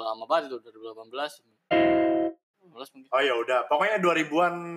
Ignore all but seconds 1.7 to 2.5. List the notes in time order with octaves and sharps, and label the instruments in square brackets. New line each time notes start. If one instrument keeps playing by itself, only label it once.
[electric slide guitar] E4 F#4 C5 D#5 F5